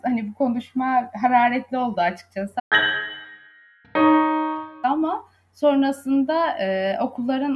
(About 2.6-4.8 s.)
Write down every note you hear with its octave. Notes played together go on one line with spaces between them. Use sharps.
G6 G#6 A#6 F#7
D#4 C#5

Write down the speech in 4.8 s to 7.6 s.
ama sonrasında e, okulların